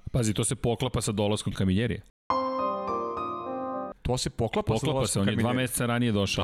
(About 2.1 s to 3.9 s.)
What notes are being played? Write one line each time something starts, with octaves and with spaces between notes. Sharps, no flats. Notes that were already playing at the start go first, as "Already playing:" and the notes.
C4 C6
G3 D#6
A#2 D6
A#2 D#6
C4
G3